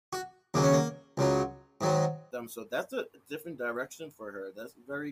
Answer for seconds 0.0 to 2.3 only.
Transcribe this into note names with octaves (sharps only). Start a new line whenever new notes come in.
F#4
D#2 C#3 F#3 A#3
C#4
A#3
C#2 C#3 F#3
G#2 D#3 F#3